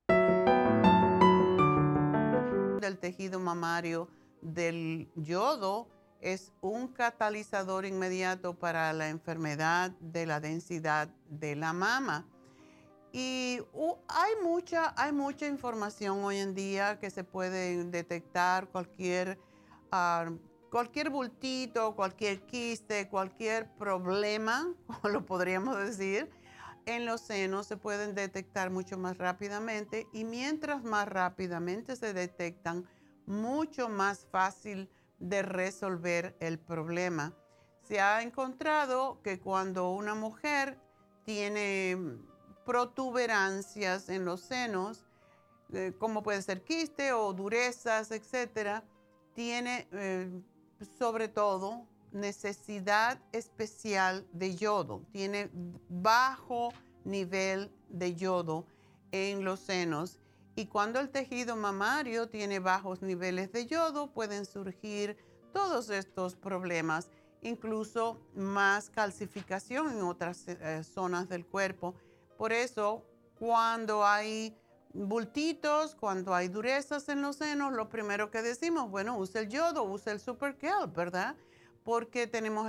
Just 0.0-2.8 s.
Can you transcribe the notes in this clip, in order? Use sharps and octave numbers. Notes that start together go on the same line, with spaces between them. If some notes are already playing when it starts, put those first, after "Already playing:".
F#3 E5
F#3
B3 G5
A2
F#2 A5
F#3
F#3 B5
F#3
D3 D6
D3
D3
A3
B3
G3